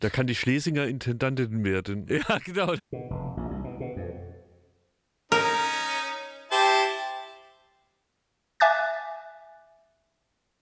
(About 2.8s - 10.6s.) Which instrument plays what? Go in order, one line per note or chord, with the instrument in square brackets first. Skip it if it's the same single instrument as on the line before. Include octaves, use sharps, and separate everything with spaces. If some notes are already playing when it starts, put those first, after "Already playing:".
[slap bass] B2
F1
A#1
C2
B2
B2
F2
[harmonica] C#4 D#4 [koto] A#4
[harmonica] E4 C5 A5 [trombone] G4
[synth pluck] E5 G#5 D6 F#6 A6